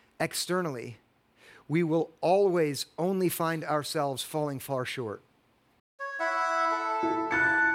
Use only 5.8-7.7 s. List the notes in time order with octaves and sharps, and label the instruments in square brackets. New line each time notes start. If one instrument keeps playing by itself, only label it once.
[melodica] C#5
E4 E5 F#5
A4
[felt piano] E4
[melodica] A5 [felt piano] F#6 A6 C#7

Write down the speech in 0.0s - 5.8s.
externally, we will always only find ourselves falling far short.